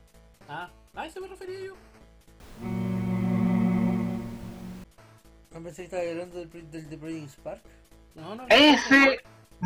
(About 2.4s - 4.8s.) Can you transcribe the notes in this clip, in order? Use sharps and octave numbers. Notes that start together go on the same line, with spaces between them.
A#2 F#3